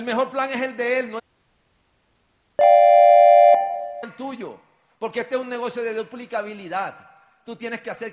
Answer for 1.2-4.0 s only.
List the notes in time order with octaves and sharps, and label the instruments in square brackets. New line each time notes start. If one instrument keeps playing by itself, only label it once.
[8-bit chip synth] D5 F5 G5